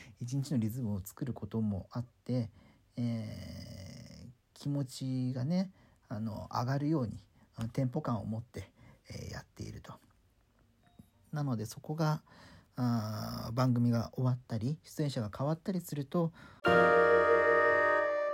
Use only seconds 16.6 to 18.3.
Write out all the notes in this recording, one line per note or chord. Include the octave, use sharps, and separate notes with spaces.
F2 D#4 F4 F#4 G#4 A#4 D5 F6